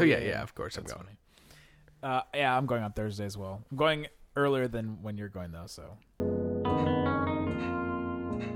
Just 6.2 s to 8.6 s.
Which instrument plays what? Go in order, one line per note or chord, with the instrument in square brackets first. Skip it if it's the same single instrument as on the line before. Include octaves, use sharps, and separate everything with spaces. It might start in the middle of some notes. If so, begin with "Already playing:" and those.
Already playing: [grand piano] F#1 F#2 F3 G#3 [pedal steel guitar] B3
[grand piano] F#1 F2 D#3 [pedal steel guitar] B3
[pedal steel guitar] B3
C#4
D#4
[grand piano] F2 F3 A#3 [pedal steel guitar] F4
[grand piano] A#2 G#3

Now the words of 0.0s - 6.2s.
Oh, so yeah, yeah, yeah, of course I'm going. Uh, yeah, I'm going on Thursday as well. I'm going earlier than when you're going though, so